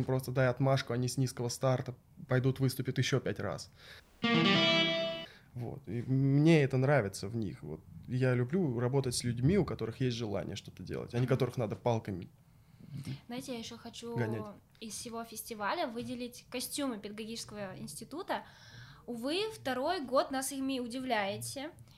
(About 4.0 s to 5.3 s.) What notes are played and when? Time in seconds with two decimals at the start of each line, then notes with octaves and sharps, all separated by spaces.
4.24 A#3
4.34 E3
4.45 G3
4.55 E4